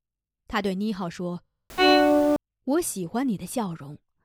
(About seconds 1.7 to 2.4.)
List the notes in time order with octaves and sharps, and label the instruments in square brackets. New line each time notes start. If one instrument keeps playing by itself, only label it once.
[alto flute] D4 [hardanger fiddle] F#4